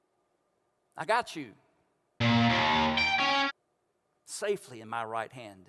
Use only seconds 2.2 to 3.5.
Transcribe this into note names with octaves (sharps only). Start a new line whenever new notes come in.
A#2
D#2
G5
C#4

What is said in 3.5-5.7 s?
safely in my right hand.